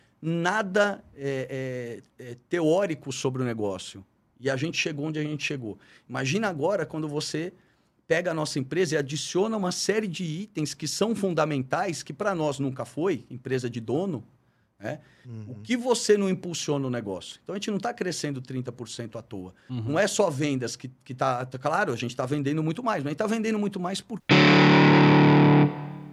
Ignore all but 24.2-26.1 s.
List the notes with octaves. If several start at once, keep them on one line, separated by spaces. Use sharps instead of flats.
D3 F#3